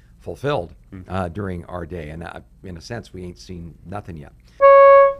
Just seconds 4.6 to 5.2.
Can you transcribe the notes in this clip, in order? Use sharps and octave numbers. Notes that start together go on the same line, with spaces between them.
C#5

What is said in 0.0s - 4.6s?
fulfilled uh, during our day, and uh, in a sense, we ain't seen nothing yet.